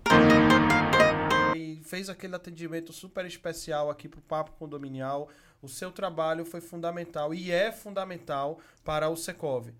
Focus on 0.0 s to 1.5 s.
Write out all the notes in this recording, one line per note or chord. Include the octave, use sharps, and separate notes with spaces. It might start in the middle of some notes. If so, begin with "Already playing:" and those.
A#4
G1 F2 D#3 A#3 D#4 C5
D#5
C5
F5
C5
D#5
C5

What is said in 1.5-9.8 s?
E fez aquele atendimento super especial aqui pro Papo Condominial. O seu trabalho foi fundamental e é fundamental para o Secov.